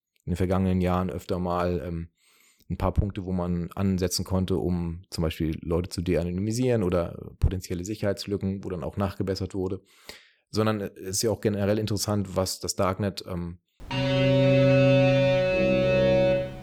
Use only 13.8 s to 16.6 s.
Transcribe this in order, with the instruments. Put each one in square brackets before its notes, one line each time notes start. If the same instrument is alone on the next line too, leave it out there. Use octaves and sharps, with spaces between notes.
[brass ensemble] C3 [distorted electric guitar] F#3 A#5
[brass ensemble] C2